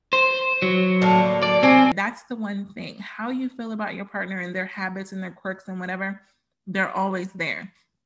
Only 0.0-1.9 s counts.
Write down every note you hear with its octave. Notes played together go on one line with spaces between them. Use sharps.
C5
F#3
A2 D3 A#3
D5
C3 C4 C#4 G#5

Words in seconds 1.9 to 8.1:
That's the one thing. How you feel about your partner and their habits and their quirks and whatever, they're always there.